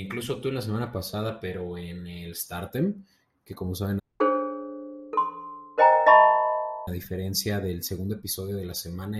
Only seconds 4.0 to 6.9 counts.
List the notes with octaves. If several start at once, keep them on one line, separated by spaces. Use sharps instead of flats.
D4 G#4 A4 C5 C#5
A4 C6
A#4 C5 D#5 G5 G#5 A#5
D#5 E5 A5 B5 C#6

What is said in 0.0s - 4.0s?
incluso tú en la semana pasada, pero en el Startem, que como saben,